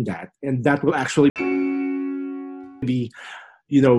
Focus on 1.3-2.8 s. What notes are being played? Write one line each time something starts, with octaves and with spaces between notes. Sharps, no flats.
C#4 F#4 C#7 D7 E7